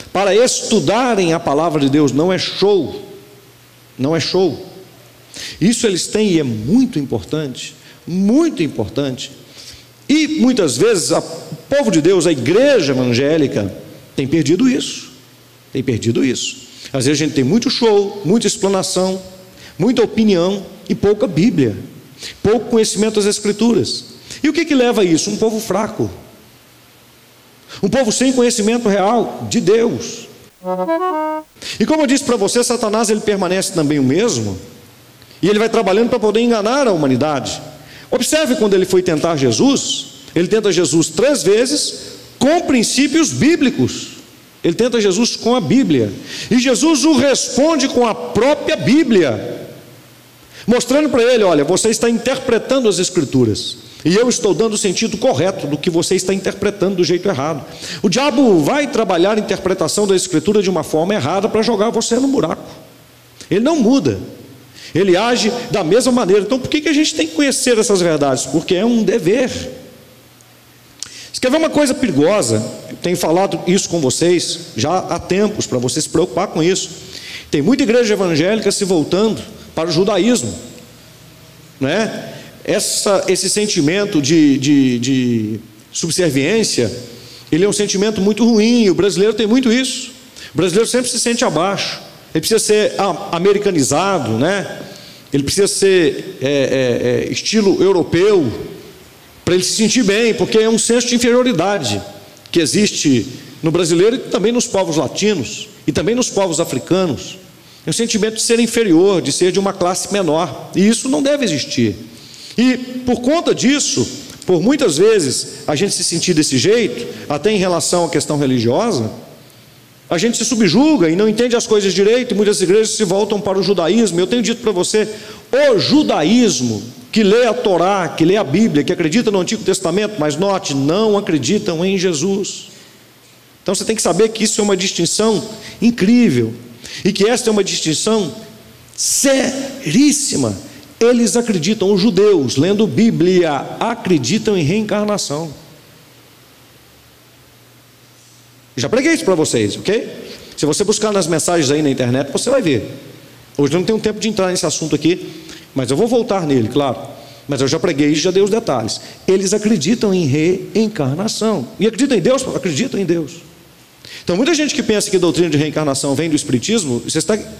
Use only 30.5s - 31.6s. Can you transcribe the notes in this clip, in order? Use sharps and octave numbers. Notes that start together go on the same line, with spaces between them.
F#3
F#3
E4
F#4
D#4